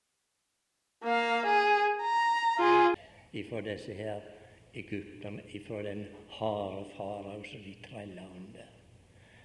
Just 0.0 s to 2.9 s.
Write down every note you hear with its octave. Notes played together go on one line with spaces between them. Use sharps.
A#3 F5
G#4
A#5
F4 G#4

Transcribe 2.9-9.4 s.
ifra disse her egypterne, ifra den harde farao som de trella under.